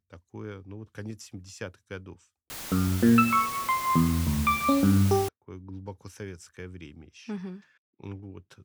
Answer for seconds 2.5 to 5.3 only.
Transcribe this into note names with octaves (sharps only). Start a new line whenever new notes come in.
F#2
A#2
E6
C#6
C6
E2
D2
D6
C#4
G2
G4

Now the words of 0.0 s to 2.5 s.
такое, ну, вот конец 70-х годов